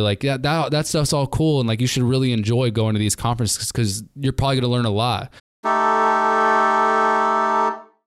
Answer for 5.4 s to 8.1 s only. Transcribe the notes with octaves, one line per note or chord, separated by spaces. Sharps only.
A3 D#4 G4 A4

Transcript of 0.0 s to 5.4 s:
like that that, that stuff's all cool and like you should really enjoy going to these conferences because you're probably going to learn a lot.